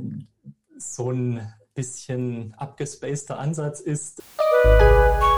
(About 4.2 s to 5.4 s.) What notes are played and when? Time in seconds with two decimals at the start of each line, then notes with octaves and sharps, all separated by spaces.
4.39 D5 D#5 D6
4.51 B4
4.64 G#1
4.79 C2 G#4 G#5
5.21 C#6